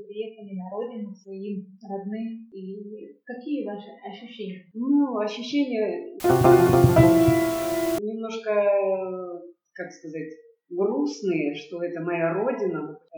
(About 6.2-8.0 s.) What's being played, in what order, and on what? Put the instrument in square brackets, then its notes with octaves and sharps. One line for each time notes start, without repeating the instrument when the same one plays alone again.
[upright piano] F4
[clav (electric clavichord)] C3 [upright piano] F#4
[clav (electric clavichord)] C3 [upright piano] F4
[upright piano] F#4
[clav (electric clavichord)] F3
[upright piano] F#4
[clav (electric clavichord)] C3 [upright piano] F4
[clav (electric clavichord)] F3
[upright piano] E4
[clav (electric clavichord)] F3